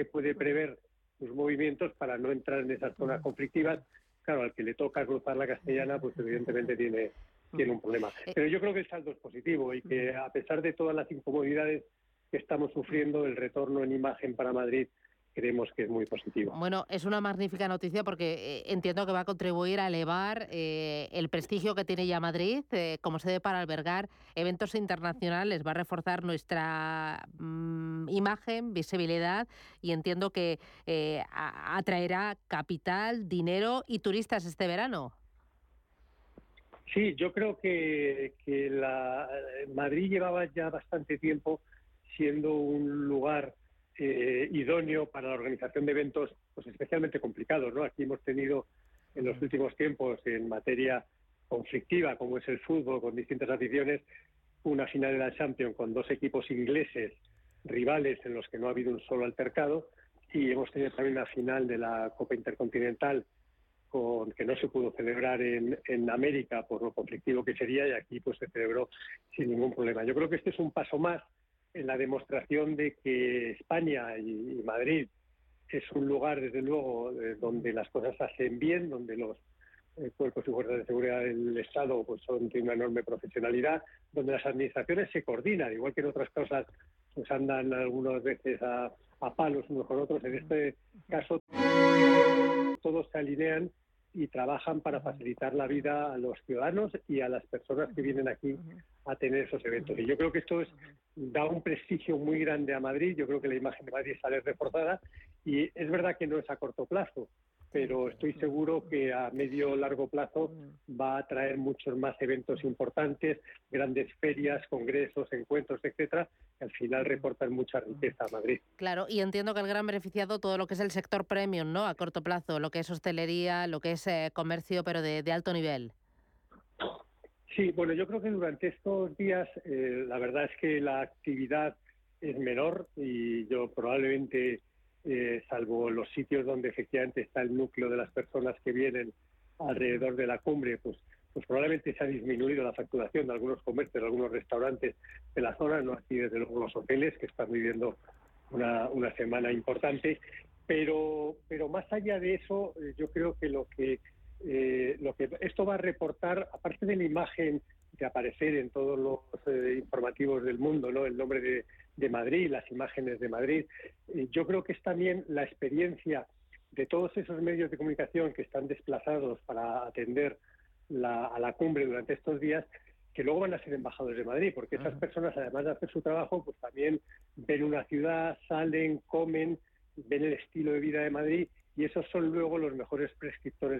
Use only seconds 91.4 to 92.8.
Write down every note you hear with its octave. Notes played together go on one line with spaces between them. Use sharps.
E3 C#4 B4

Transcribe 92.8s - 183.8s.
todos se alinean y trabajan para facilitar la vida a los ciudadanos y a las personas que vienen aquí a tener esos eventos. Y yo creo que esto es, da un prestigio muy grande a Madrid, yo creo que la imagen de Madrid sale reforzada y es verdad que no es a corto plazo, pero estoy seguro que a medio largo plazo va a traer muchos más eventos importantes, grandes ferias, congresos, encuentros, etcétera, que al final reportan mucha riqueza a Madrid. Claro, y entiendo que el gran beneficiado todo lo que es el sector premium, ¿no? A corto plazo, lo que es hostelería, lo que es eh, comercio, pero de, alto nivel. Sí, bueno, yo creo que durante estos días eh, la verdad es que la actividad es menor y yo probablemente eh, salvo los sitios donde efectivamente está el núcleo de las personas que vienen alrededor de la cumbre, pues, pues probablemente se ha disminuido la facturación de algunos comercios, de algunos restaurantes de la zona, no así desde luego los hoteles que están viviendo una, una semana importante, pero, pero más allá de eso, eh, yo creo que lo que eh, lo que esto va a reportar, aparte de la imagen de aparecer en todos los eh, informativos del mundo, ¿no? El nombre de, de Madrid, las imágenes de Madrid. Eh, yo creo que es también la experiencia de todos esos medios de comunicación que están desplazados para atender a la cumbre durante estos días, que luego van a ser embajadores de Madrid, porque esas personas, además de hacer su trabajo, pues también ven una ciudad, salen, comen, ven el estilo de vida de Madrid y esos son luego los mejores prescriptores